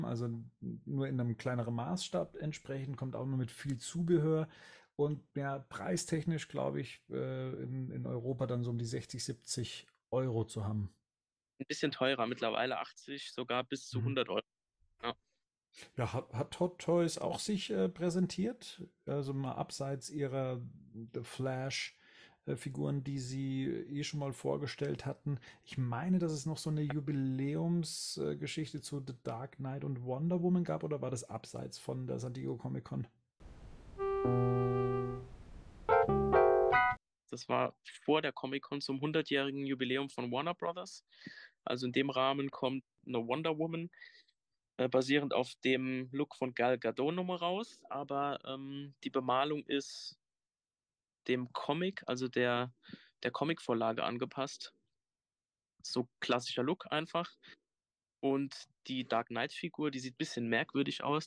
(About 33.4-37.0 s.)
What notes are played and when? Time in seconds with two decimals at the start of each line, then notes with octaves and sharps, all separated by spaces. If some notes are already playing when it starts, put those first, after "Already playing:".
33.99 G4
34.24 B2
35.89 A4 A#4 C5 F5 G5
36.08 C#2 G4
36.33 F#4 G#4 A#4 C5 E5 G5
36.72 F#5 B5 D#6 F#6 B6 C7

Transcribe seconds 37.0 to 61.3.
Das war vor der Comic Con zum 100-jährigen Jubiläum von Warner Brothers. Also in dem Rahmen kommt eine Wonder Woman, äh, basierend auf dem Look von Gal Gadot nochmal raus. Aber ähm, die Bemalung ist dem Comic, also der, der Comic-Vorlage angepasst so klassischer Look einfach. Und die Dark Knight-Figur, die sieht ein bisschen merkwürdig aus.